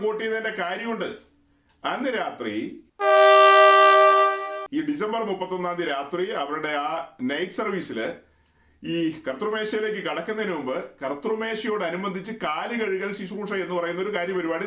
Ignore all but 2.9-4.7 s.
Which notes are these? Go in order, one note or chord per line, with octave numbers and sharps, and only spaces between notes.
G4 D#5